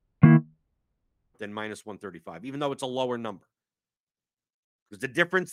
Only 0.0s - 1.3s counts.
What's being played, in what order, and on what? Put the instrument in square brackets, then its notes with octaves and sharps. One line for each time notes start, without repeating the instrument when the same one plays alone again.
[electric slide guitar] D#3 A#3 E4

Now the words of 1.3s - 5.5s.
than minus 135, even though it's a lower number. Because the difference